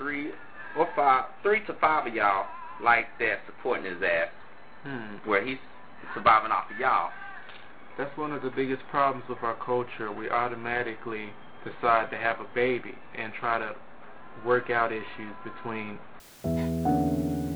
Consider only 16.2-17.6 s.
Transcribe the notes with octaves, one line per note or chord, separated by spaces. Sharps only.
E2 E5
D3 A#3 C#4 F#5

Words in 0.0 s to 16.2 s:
three or five, three to five of y'all like that supporting his ass, Hmm. where he's surviving off of y'all. That's one of the biggest problems with our culture. We automatically decide to have a baby and try to work out issues between